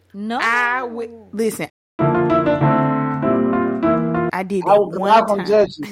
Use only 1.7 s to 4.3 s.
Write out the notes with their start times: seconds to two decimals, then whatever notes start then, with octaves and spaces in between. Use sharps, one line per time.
1.99 D3 F3 A#3 E4
2.14 F4
2.30 E4
2.46 D4
2.61 D3 A3 C4 E4
3.22 A#2 G3 C4 E4
3.53 F4
3.83 E3 A#3 E4
4.14 F4